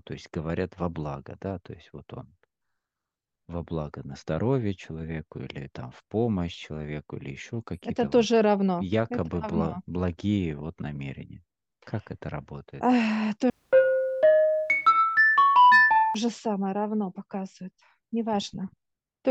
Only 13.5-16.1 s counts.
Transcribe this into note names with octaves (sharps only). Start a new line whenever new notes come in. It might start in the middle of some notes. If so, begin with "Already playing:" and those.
C5
D#5
C#7
E6
A6
C#6
B5
A6
A5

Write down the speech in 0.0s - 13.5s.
то есть говорят во благо, да, то есть вот он во благо на здоровье человеку или там в помощь человеку или еще Это какие-то вот тоже равно. Это якобы бла- равно. благие вот намерения. Как это работает? А, то